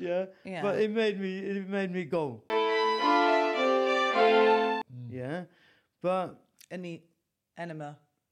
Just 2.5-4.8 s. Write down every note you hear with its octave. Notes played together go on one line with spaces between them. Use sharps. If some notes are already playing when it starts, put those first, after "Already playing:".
Already playing: A3 E4 A4
B5
D4 F4 A4
E5
C4 G4 D5
D5
A3 C4 F4 A4 F5
A5